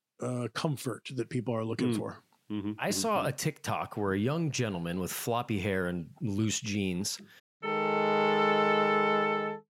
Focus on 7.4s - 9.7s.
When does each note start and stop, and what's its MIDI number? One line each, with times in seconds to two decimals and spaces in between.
7.63 9.54 51
7.63 9.54 56
7.63 9.54 69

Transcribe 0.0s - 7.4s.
uh, comfort that people are looking for. Mm-hmm, I mm-hmm, saw a mm-hmm. TikTok where a young gentleman with floppy hair and loose jeans